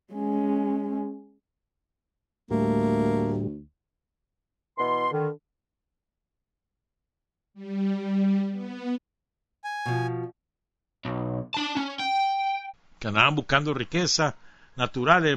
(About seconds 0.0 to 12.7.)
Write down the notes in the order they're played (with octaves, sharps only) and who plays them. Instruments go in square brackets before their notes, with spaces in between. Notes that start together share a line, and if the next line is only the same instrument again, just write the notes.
[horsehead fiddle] G#3 C#4
[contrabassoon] D2 [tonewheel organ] A2 G3 [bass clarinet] A3 [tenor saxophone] A#3
[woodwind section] B2 E3 C6
D3 D#3
[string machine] G3
B3
[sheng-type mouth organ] G#5
[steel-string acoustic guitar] B2 F3
[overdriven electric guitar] B1
D4 A5
C#4
G5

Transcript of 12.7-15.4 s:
que andaban buscando riquezas naturales,